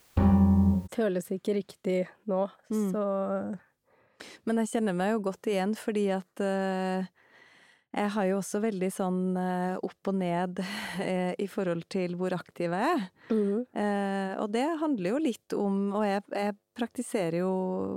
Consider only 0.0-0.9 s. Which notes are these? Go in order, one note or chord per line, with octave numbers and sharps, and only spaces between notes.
F2 F#3 G3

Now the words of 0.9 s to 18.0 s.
føles ikke riktig nå, Mm. så Men jeg kjenner meg jo godt igjen, fordi at eh, jeg har jo også veldig sånn eh, opp og ned eh, i forhold til hvor aktiv jeg er. Mm. Eh, og det handler jo litt om Og jeg, jeg praktiserer jo